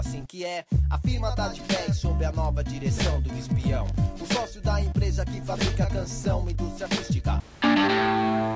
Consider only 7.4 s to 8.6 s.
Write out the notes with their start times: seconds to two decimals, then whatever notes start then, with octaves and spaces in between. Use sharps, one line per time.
7.64 A#2 D4
7.77 G2
7.84 G4
7.90 A2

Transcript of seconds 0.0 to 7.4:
Assim que é, a firma tá de pé e sob a nova direção do espião. O sócio da empresa que fabrica canção, indústria acústica.